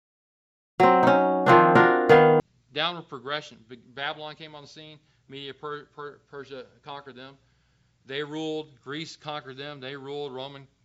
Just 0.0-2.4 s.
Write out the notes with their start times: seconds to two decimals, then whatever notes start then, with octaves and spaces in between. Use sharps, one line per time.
0.80 F#3 C4
1.03 C#4 D#4
1.46 D#3 F3 C4 D4
1.75 D4 F4 F#4 A#4
2.09 D#3 B3 F5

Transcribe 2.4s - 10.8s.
downward progression. Babylon came on the scene, Media per, per, Persia conquered them. They ruled, Greece conquered them, they ruled, Roman,